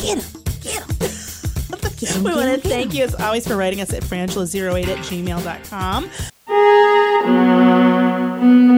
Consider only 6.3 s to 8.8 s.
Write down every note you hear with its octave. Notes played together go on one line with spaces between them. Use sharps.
G#4 A#5
F#3 B3
B3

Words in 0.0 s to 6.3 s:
Get them. Get them. We want to thank you as always for writing us at frangela08 at gmail.com.